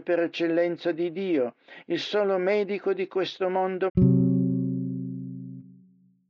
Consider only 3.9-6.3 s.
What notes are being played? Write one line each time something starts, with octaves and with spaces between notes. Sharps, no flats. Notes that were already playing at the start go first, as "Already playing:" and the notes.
C3 F#3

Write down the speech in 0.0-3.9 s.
per eccellenza di Dio, il solo medico di questo mondo